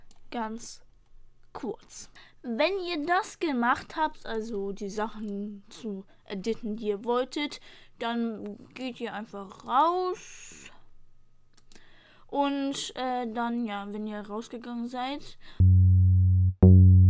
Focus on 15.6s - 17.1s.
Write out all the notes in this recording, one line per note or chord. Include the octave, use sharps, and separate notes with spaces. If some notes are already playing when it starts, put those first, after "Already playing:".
Already playing: F#2
F#2